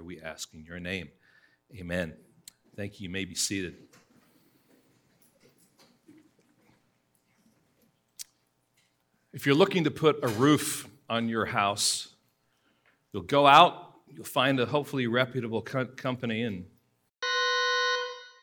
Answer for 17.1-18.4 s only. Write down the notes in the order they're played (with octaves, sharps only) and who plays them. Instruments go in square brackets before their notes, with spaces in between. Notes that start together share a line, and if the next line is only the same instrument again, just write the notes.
[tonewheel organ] B4 C6 F#6 A#6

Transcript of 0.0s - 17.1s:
We ask in your name. Amen. Thank you. You may be seated. If you're looking to put a roof on your house, you'll go out, you'll find a hopefully reputable co- company, and